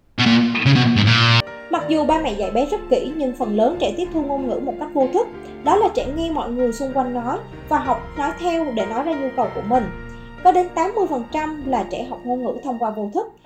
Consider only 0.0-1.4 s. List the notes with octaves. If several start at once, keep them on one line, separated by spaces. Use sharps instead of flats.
B2
A#2
C#3
B2
G#2
A#2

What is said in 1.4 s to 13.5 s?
Mặc dù ba mẹ dạy bé rất kỹ nhưng phần lớn trẻ tiếp thu ngôn ngữ một cách vô thức. Đó là trẻ nghe mọi người xung quanh nói và học nói theo để nói ra nhu cầu của mình. Có đến 80% là trẻ học ngôn ngữ thông qua vô thức.